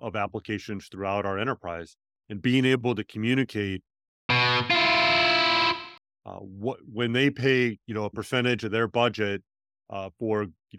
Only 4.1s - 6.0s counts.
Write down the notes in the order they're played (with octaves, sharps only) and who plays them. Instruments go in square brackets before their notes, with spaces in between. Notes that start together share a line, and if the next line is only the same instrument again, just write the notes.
[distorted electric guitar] B2
E4 F4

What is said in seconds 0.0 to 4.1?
of applications throughout our enterprise and being able to communicate